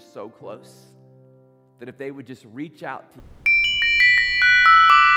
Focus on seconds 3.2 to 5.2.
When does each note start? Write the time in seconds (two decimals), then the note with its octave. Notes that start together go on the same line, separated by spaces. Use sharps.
3.46 D7
3.64 F#7
3.82 A#6
4.00 B6
4.18 A#6
4.42 F#6
4.66 E6
4.90 D6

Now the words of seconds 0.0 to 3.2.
so close. That if they would just reach out to